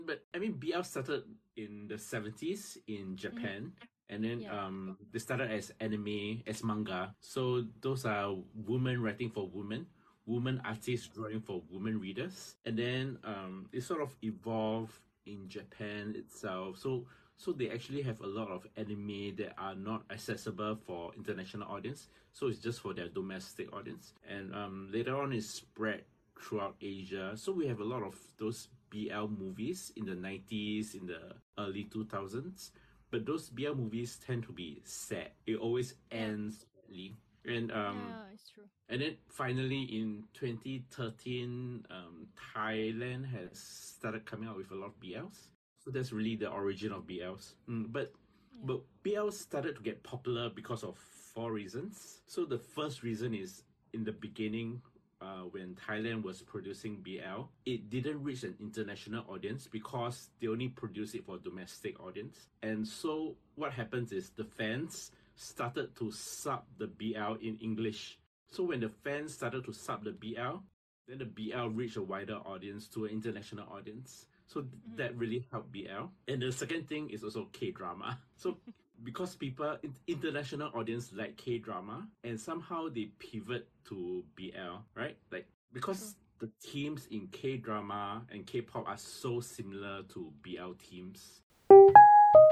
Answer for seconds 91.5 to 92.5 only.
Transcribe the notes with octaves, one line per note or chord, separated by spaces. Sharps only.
G4
G#5
D#5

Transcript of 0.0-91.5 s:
But I mean, BL started in the 70s in Japan. And then Mm-hmm. Yeah. um, they started as anime, as manga. So those are women writing for women, women artists drawing for women readers. And then um, it sort of evolved in Japan itself. So so they actually have a lot of anime that are not accessible for international audience. So it's just for their domestic audience. And um, later on, it spread throughout Asia. So we have a lot of those BL movies in the 90s, in the early 2000s. But those BL movies tend to be sad. It always ends sadly. And um yeah, it's true. and then finally in 2013 um Thailand has started coming out with a lot of BLs. So that's really the origin of BLs. Mm, but Yeah. but BLs started to get popular because of four reasons. So the first reason is in the beginning uh, when Thailand was producing BL, it didn't reach an international audience because they only produce it for domestic audience. And so what happens is the fans started to sub the BL in English. So when the fans started to sub the BL, then the BL reached a wider audience to an international audience. So th- that really helped BL. And the second thing is also K drama. So because people international audience like K drama and somehow they pivot to BL, right? Like because mm-hmm. the themes in K drama and K pop are so similar to BL themes.